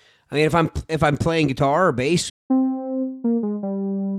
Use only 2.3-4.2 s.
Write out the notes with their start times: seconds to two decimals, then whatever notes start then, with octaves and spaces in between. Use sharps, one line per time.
2.50 C4
3.24 A#3
3.43 G#3
3.63 G3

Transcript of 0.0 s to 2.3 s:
I mean, if I'm if I'm playing guitar or bass,